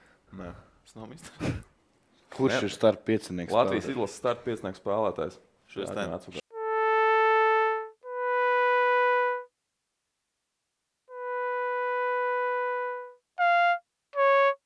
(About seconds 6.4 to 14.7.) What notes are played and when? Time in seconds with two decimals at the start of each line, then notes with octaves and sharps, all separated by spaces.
6.53 A4
8.05 B4
11.10 B4
13.39 F5
14.15 C#5